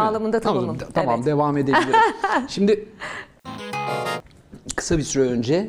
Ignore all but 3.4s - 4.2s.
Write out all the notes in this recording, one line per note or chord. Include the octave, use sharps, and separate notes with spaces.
E2 A2 C4
G#3 B4
C#2 G#4
B2 D3 F#3 F4
F3 A#3 F4 G#4 A#5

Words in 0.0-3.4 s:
bağlamında tamamım. Tamam, tamam Evet. devam edebilirim. Şimdi